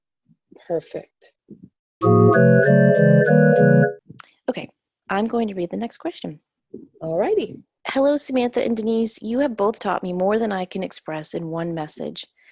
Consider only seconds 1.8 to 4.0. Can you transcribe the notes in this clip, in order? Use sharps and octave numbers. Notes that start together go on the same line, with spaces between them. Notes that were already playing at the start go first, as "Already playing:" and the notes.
A2 F3 A#3 F#4 G#4
C3 F3 A3 B4 C#5
C#3 F#3 A3 C5 D5
C#3 E3 G#3
D#3 G3 A#3 B4 C#5
C#3 E3 G3 A#3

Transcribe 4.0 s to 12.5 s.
Okay, I'm going to read the next question. All righty. Hello, Samantha and Denise. You have both taught me more than I can express in one message.